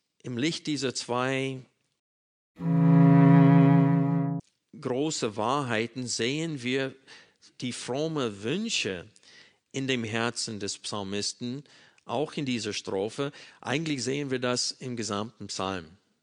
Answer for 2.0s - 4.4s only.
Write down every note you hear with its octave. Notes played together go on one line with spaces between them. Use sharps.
C#3 E3